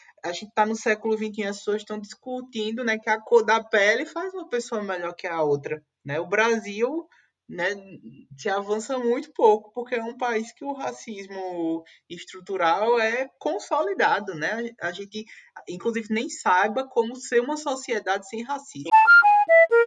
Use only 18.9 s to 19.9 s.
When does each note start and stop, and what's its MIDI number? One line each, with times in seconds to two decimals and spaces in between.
18.91 19.06 81
19.07 19.22 89
19.23 19.42 80
19.48 19.62 76
19.70 19.80 70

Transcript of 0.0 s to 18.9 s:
a gente está no século XXI as pessoas estão discutindo né, que a cor da pele faz uma pessoa melhor que a outra. Né? O Brasil né, se avança muito pouco, porque é um país que o racismo estrutural é consolidado, né? A gente, inclusive, nem saiba como ser uma sociedade sem racismo.